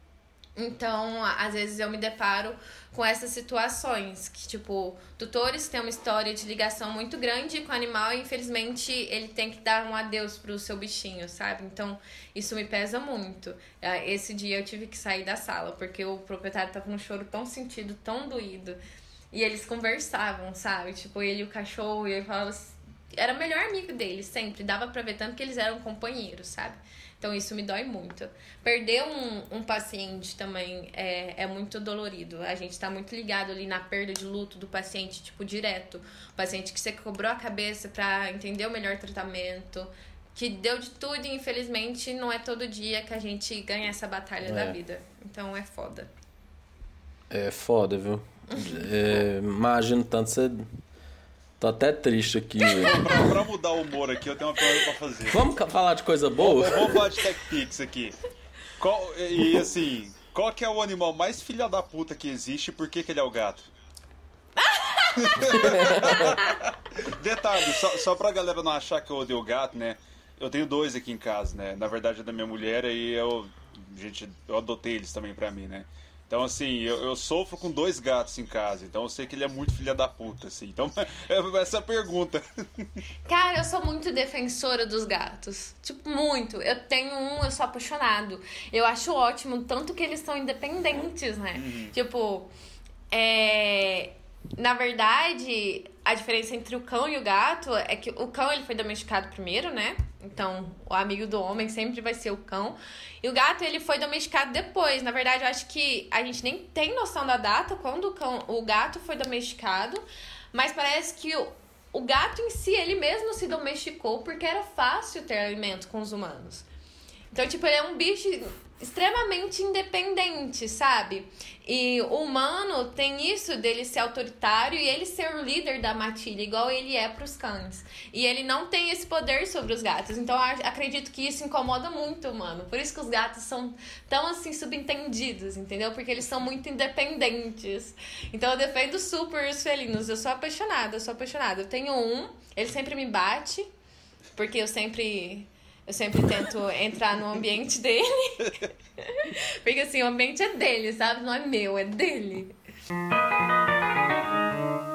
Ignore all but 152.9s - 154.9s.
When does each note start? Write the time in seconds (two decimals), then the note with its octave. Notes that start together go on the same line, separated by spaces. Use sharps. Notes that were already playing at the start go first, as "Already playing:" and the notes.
Already playing: F3
153.11 A#3 B4 D#5
153.31 G#4 B4
153.40 F3
153.49 B4 D#5
153.67 F3 A#4 D5
153.82 G#4 B4
153.90 A#4
153.95 D3 G#4 B4
154.09 D#4 F#4
154.23 G#3 D#4
154.51 D3